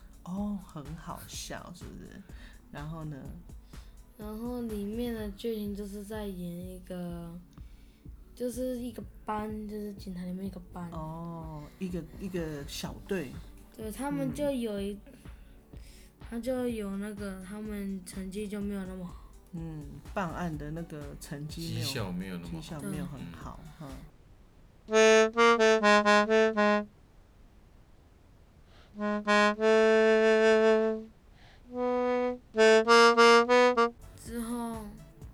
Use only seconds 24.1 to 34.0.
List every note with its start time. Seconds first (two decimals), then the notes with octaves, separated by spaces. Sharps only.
24.91 A3
25.36 A#3
25.58 A3
25.81 G#3
26.04 G#3
26.26 A3
26.56 G#3
28.96 G#3
29.27 G#3
29.57 A3
31.67 B3
32.57 A3
32.87 A#3
33.17 A#3
33.47 B3
33.77 A#3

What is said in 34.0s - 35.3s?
之后